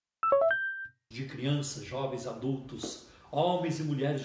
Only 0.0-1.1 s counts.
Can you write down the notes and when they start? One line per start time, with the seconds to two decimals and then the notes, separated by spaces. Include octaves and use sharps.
0.23 E6
0.32 C#5
0.41 E5
0.51 G6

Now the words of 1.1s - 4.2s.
de crianças, jovens, adultos, homens e mulheres